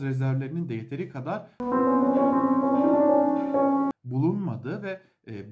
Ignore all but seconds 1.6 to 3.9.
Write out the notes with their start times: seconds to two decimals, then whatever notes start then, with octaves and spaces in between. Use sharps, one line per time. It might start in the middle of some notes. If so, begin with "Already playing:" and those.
Already playing: B3
1.72 C4
1.86 C#4
2.02 C#4
2.17 C#4
2.32 C4
2.63 C#4
2.73 D4
2.83 D#4
2.93 D4
3.08 C#4
3.54 C#4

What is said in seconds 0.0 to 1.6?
rezervlerinin de yeteri kadar